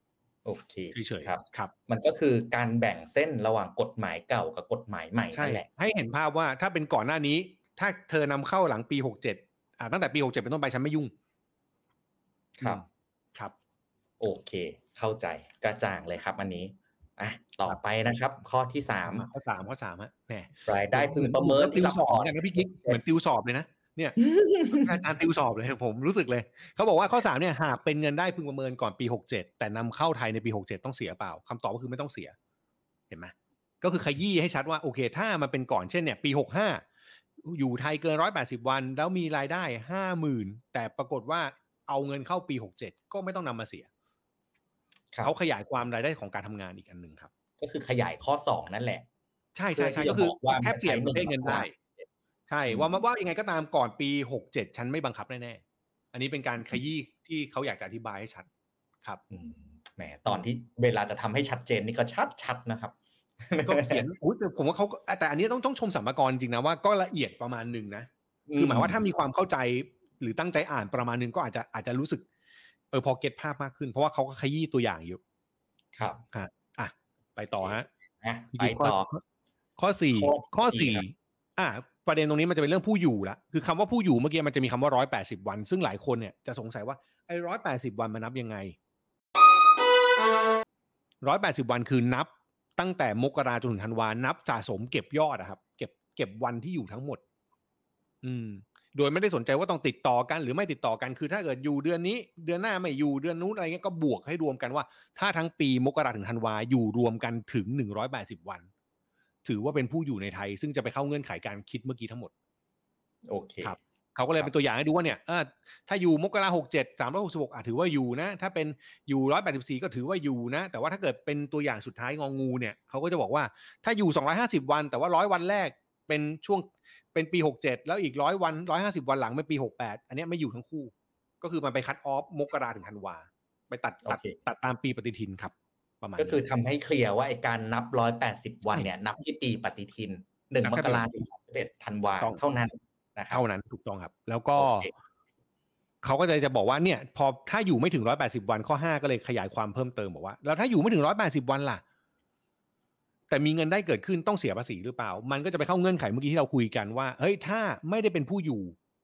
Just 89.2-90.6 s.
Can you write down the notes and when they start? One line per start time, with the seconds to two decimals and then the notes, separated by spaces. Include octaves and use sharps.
89.35 D#6
89.78 B4
90.20 A3